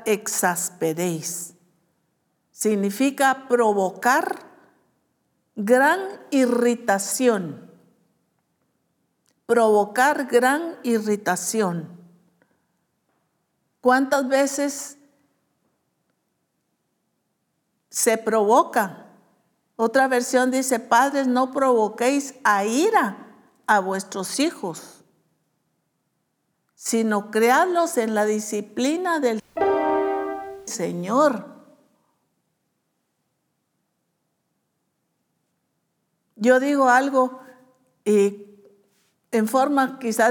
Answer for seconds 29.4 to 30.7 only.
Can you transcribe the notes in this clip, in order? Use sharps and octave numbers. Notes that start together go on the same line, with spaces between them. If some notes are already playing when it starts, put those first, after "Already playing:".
C#4 D#4 G4 E5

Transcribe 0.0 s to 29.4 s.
exasperéis? Significa provocar gran irritación. Provocar gran irritación. ¿Cuántas veces se provoca? Otra versión dice, padres, no provoquéis a ira a vuestros hijos, sino creadlos en la disciplina del